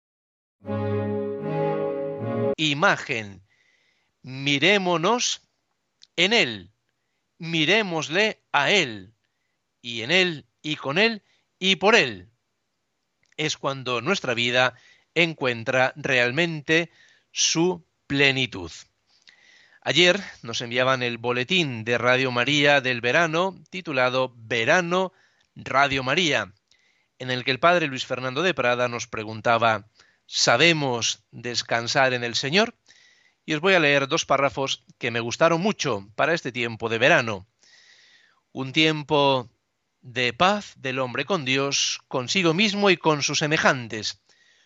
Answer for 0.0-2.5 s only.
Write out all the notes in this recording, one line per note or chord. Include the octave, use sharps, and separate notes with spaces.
G#2 G#3 C#4
D#3 G#3 C#4
A#2 G#3 C#4